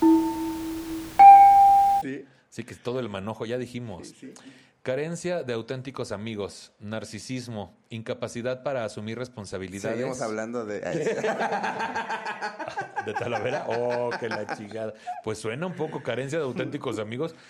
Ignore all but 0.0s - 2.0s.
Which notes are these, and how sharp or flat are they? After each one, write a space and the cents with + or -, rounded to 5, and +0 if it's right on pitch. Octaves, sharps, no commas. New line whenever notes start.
E4 -30
G5 +25